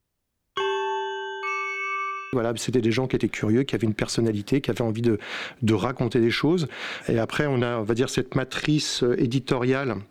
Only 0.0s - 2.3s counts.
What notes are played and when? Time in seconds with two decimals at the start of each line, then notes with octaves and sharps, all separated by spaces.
0.57 G4 A5 C#6 G6 F#7
1.43 D6 C#7 E7